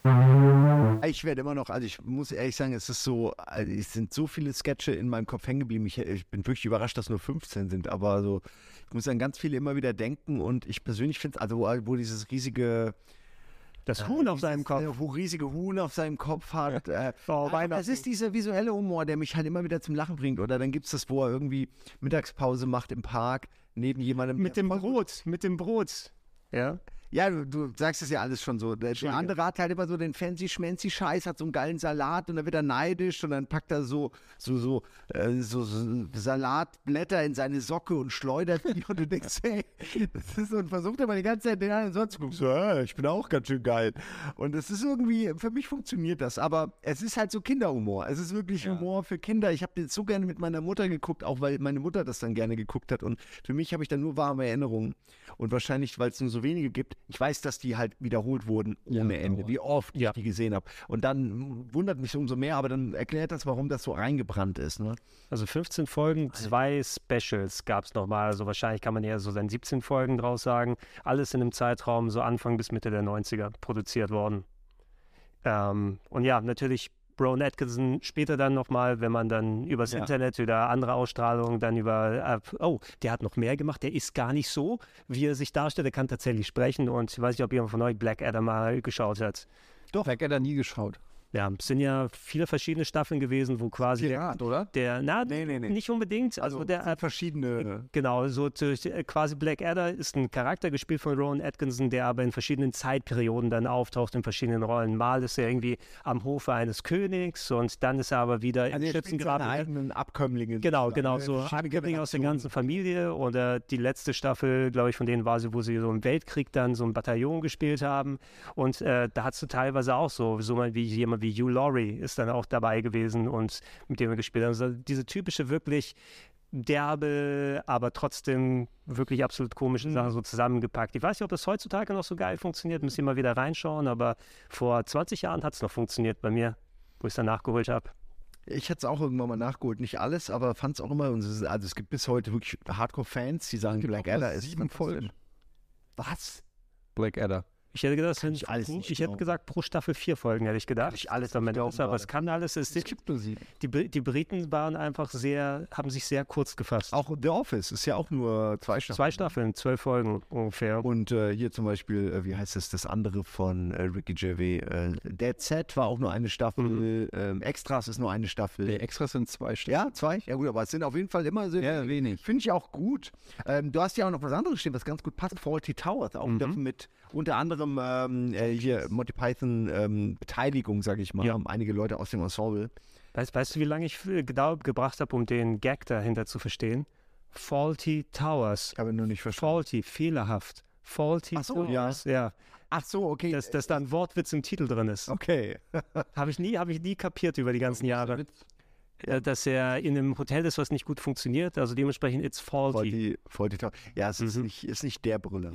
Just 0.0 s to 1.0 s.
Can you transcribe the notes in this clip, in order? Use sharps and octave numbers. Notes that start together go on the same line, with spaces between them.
C3
B2
C3
C#3
D3
A2